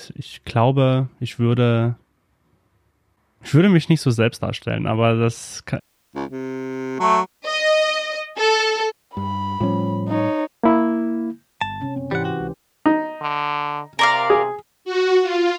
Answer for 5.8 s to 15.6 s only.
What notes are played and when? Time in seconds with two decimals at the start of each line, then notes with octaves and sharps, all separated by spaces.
6.15 C#2
6.30 C3
7.00 F#3 A3
7.46 D#5
8.38 A4
9.17 G2 B5
9.60 A2 F3 G3 C#4
10.08 D#4 C#5
10.64 A#3 E4
11.61 G1 A5
11.81 C3 C#4
11.96 F#1 C4
12.11 G#2 E3 G3 G4 C5 F#5
12.25 F#4
12.39 C#2
12.86 D#4
13.21 D3
13.99 C3 A#4 D5 F5
14.30 G#4
14.85 F#4
15.23 F4